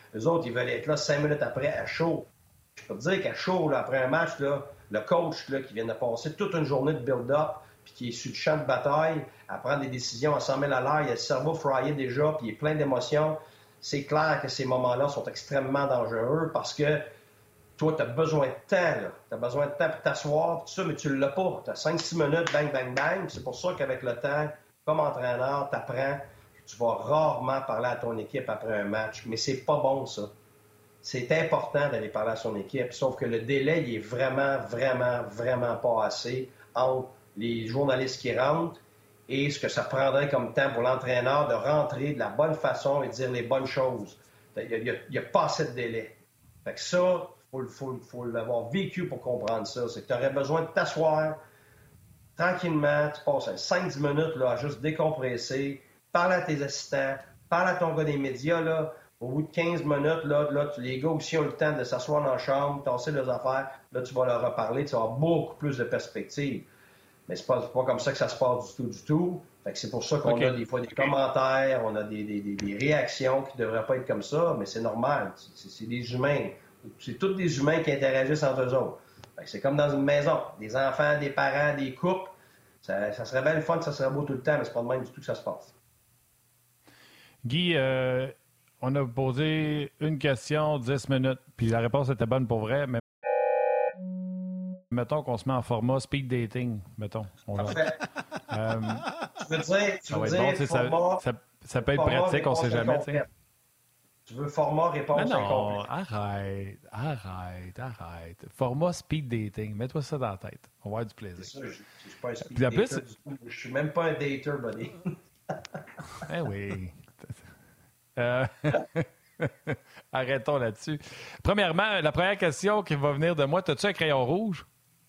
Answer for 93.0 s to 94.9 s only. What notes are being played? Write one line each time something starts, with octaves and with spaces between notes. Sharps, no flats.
B4 C5 D5 D#5 G5 G#5
F#3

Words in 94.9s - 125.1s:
mettons qu'on se met en format speed dating, mettons. Parfait. Euh, tu veux dire, tu veux dire format, ça, peut être pratique, on ne sait jamais. Tu veux format réponse non, non, arrête, arrête, arrête. Format speed dating, mets-toi ça dans la tête. On va avoir du plaisir. Ça, je ne suis pas un speed dater plus... du tout. Je suis même pas un dater, buddy. eh oui. Euh... Arrêtons là-dessus. Premièrement, la première question qui va venir de moi, as-tu un crayon rouge?